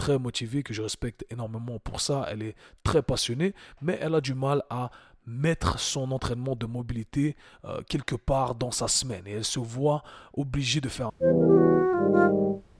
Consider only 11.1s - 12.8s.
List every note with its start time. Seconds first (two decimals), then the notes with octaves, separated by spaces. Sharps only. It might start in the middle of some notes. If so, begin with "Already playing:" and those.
11.21 E2 C#3 E3 G3 B3 C5
11.39 A#4
11.48 G4
11.57 F#4
11.93 G#2 D#3 G3 F4
12.12 F4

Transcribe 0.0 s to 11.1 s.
très motivé, que je respecte énormément pour ça. Elle est très passionnée, mais elle a du mal à mettre son entraînement de mobilité euh, quelque part dans sa semaine. Et elle se voit obligée de faire